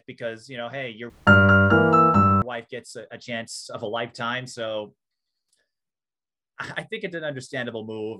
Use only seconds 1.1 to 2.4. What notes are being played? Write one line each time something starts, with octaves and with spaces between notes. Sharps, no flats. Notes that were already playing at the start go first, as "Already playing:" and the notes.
G2 F6
F6
E3 A#3 F6
E6
G2 E6